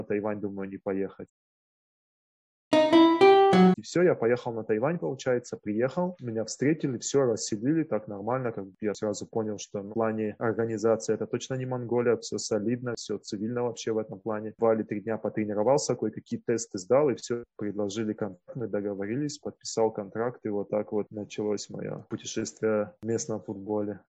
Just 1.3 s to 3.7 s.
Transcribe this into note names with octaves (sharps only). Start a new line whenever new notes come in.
D#4
E4
G4
F#3